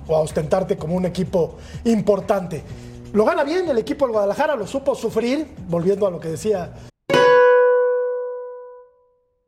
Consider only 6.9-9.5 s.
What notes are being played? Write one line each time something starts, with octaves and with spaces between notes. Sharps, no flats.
B4 C#5